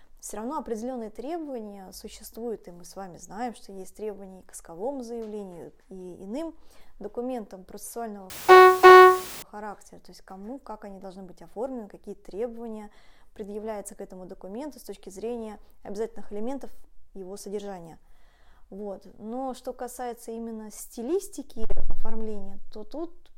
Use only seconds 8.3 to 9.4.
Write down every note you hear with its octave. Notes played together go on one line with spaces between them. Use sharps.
F#4
F#4